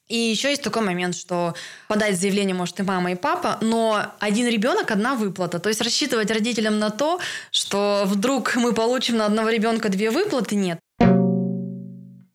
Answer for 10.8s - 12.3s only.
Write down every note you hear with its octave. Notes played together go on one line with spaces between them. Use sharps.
C3 F#3 A#3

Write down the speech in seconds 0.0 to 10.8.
И еще есть такой момент, что подать заявление может и мама, и папа, но один ребенок– одна выплата. То есть рассчитывать родителям на то, что вдруг мы получим на одного ребенка две выплаты, нет.